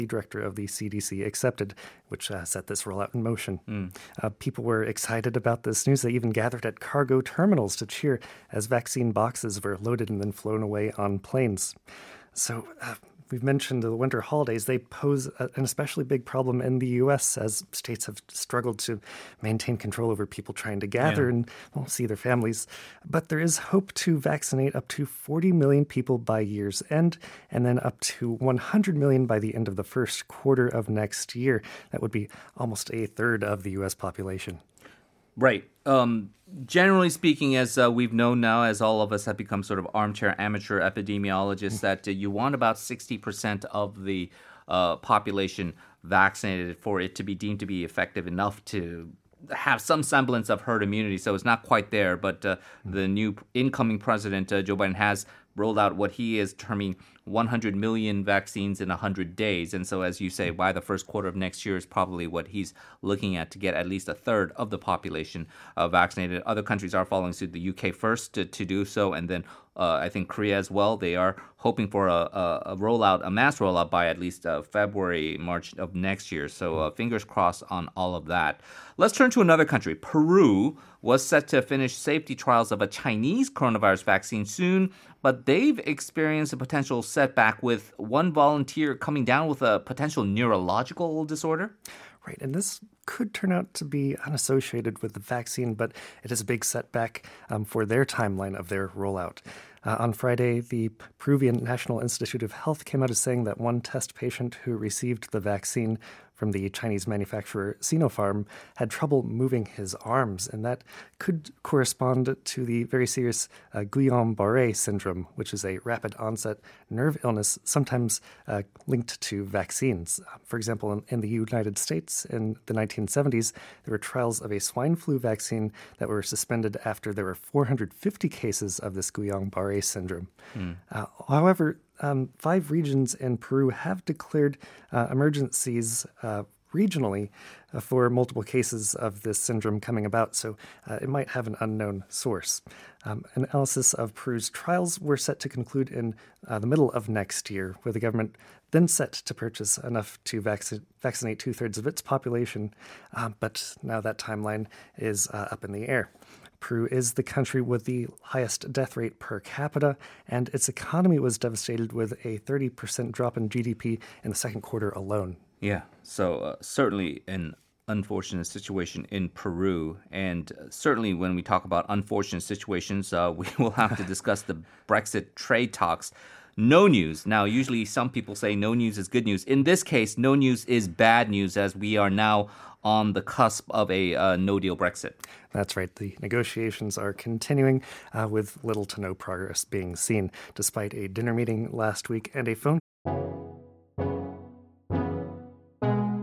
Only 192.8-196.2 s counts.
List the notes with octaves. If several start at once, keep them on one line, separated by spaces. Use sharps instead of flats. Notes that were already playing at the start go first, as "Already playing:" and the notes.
F#2 C#3 E3 B3
F#2 C#3 E3 B3
F#2 C#3 E3 B3
B2 G#3 B3 G#4